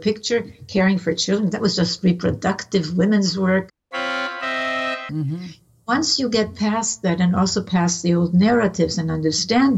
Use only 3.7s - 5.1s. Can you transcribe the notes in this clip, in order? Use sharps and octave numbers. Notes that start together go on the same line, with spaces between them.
C4 F4 C#5 B5
C4 D#5 E5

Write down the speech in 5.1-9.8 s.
Mm-hmm. Once you get past that and also past the old narratives and understand